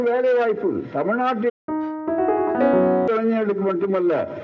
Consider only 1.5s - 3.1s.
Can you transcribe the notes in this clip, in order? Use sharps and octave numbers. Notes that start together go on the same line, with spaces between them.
D#4
E4
F#4
G#4
F#4
E4
B3
C#4
F#3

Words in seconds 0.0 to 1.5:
வேலை வாய்ப்பு. தமிழ்நாட்டு